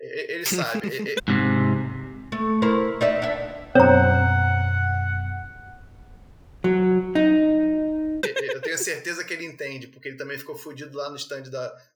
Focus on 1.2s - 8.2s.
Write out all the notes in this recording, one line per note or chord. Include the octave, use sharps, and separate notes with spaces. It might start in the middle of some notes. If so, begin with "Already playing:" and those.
G#2 C3
A3
E4 A#4 C5
D#4 D5 E5
D4 E5
F#2 B2 C4 C#5 F#5 A#5
F#3
D#4